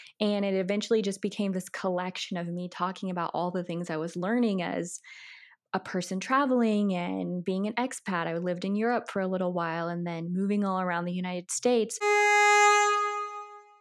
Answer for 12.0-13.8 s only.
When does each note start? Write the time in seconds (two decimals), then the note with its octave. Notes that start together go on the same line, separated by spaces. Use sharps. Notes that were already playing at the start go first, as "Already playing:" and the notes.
Already playing: G#4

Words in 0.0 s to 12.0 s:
and it eventually just became this collection of me talking about all the things I was learning as a person traveling and being an expat. I lived in Europe for a little while and then moving all around the United States.